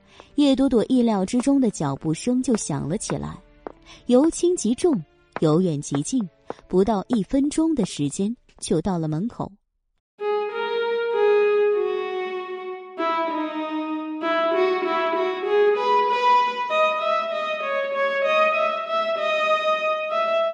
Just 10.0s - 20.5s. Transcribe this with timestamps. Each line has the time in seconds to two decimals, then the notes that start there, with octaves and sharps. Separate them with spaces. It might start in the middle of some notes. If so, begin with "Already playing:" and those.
10.20 G#4
10.52 A#4
11.13 G#4
11.75 F#4
12.98 E4
13.30 D#4
14.22 E4
14.54 F#4
14.85 E4
15.16 F#4
15.46 G#4
15.77 B4
16.09 B4
16.70 D#5
17.01 E5
17.32 D#5
17.63 C#5
17.94 C#5
18.25 D#5
18.55 E5
18.87 E5
19.18 D#5
20.11 E5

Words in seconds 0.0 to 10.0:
叶朵朵意料之中的脚步声就响了起来，由轻及重。由远及近，不到一分钟的时间就到了门口。